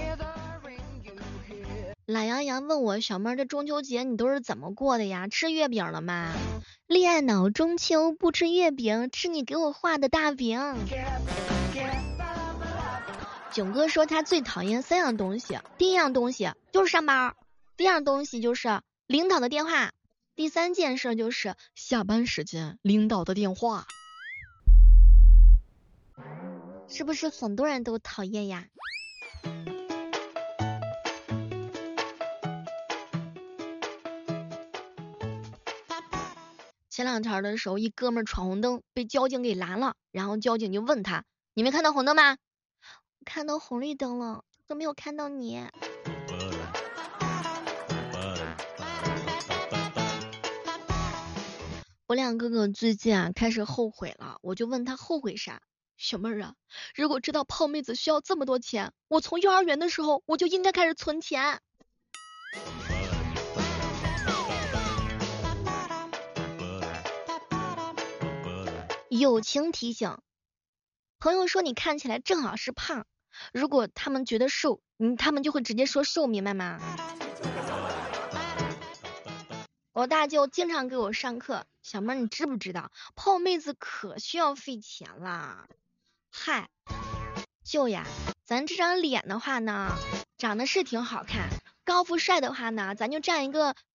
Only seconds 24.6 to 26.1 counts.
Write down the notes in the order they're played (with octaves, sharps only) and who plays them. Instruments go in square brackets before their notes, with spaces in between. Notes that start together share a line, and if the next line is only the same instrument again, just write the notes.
[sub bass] E1